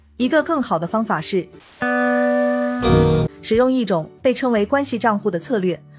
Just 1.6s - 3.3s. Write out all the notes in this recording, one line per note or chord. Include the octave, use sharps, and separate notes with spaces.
B3 D5
A#1 F#2 B2 D#3 A#3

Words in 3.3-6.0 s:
使用一种被称为关系账户的策略，